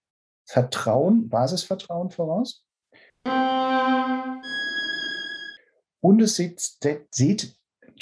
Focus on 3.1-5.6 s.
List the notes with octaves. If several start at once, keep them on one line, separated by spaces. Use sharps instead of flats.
C4
G#6